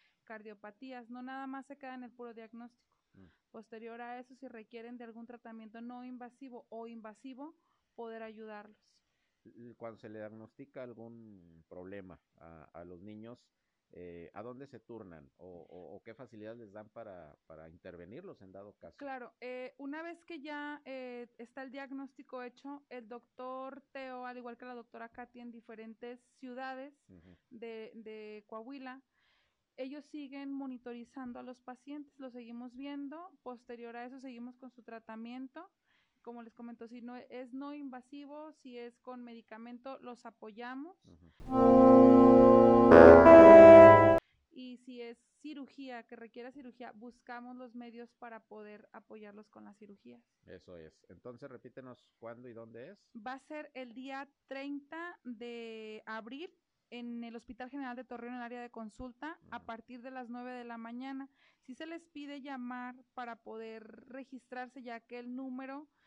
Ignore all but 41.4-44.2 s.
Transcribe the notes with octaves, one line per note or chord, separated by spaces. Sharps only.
A#2 C4
E2
G#2 G3 E4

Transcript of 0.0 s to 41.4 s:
cardiopatías. No nada más se queda en el puro diagnóstico. Mm. Posterior a eso, si requieren de algún tratamiento no invasivo o invasivo, poder ayudarlos. Cuando se le diagnostica algún problema a, a los niños, eh, ¿a dónde se turnan o, o- o qué facilidades les dan para, para intervenirlos en dado caso? Claro, eh, una vez que ya eh, está el diagnóstico hecho, el doctor Teo, al igual que la doctora Katy en diferentes ciudades de, de Coahuila, ellos siguen monitorizando a los pacientes, los seguimos viendo, posterior a eso seguimos con su tratamiento. Como les comento, si no es no invasivo, si es con medicamento, los apoyamos